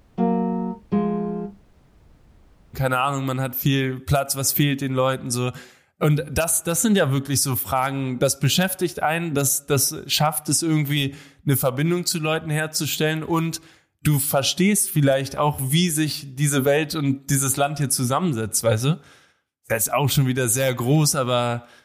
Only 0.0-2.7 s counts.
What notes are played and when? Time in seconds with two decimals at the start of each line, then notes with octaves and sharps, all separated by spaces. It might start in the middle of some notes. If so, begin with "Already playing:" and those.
0.18 F#3 A#3
0.92 F3 G#3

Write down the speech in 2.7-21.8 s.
Keine Ahnung, man hat viel Platz, was fehlt den Leuten so. Und das, das sind ja wirklich so Fragen, das beschäftigt einen, das, das schafft es irgendwie, eine Verbindung zu Leuten herzustellen und du verstehst vielleicht auch, wie sich diese Welt und dieses Land hier zusammensetzt, weißt du? Das ist auch schon wieder sehr groß, aber